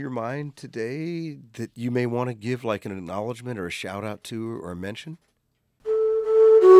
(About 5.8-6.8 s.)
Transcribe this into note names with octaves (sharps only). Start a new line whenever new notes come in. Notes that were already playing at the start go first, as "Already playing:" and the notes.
A4
A4
F#4